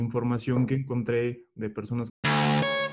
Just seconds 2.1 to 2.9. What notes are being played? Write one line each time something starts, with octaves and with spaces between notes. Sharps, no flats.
D2
C#5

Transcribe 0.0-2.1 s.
información que encontré de personas